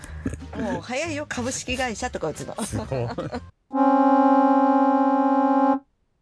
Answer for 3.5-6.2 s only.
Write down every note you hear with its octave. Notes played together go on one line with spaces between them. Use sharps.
C4 C#4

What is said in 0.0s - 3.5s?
もう早いよ株式会社とか打つの。すごい。